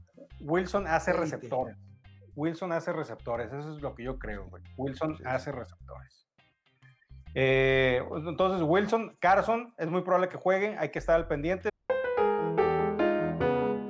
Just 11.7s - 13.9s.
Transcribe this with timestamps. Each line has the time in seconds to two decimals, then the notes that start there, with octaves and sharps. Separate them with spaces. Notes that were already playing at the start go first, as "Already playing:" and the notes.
11.90 C5
12.04 B4
12.17 G#3 G#4 A#4
12.38 E3
12.58 E2 G4 A4
12.79 G#3
12.99 G#3 D#4 F4
13.19 E2
13.40 C#3 B3
13.61 G#3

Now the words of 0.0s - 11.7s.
Wilson, hace receptores. Wilson hace receptores. Eso es lo que yo creo, güey. Wilson hace receptores. Eh, entonces, Wilson, Carson, es muy probable que juegue, hay que estar al pendiente.